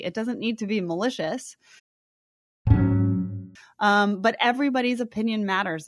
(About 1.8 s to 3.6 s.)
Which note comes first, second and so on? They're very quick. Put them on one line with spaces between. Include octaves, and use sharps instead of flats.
G#2 C#4 F#3